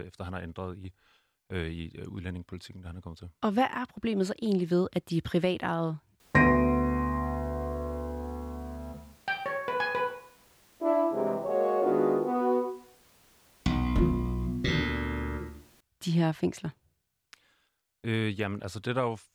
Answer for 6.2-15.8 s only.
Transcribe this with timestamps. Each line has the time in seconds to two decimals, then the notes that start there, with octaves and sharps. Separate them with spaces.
6.35 D2 B3 C6 A#6 D7 D#7
9.28 G5
9.46 C#5
9.68 B4
9.80 G#5
9.95 B4
10.81 D4 E4
11.12 G2 C3 E3 F#3 G#3
11.44 G#3 A#3 F#4 C#5
11.82 D#3 G#3 B3 D4 F4 F#4
12.25 B3 F#4
13.66 B1
13.96 B3 F4
14.64 D2 A#2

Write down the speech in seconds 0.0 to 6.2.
efter han har ændret i øh, i øh, udlændingepolitikken, der han er kommet til. Og hvad er problemet så egentlig ved, at de er privatejede,